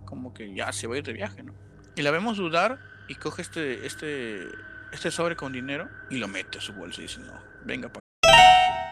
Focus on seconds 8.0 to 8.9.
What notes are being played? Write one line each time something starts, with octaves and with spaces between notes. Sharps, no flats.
E5 F#5 G5 A#5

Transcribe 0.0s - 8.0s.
Como que ya se va a ir de viaje, ¿no? Y la vemos dudar y coge este, este, este sobre con dinero y lo mete a su bolsa y dice, no, venga para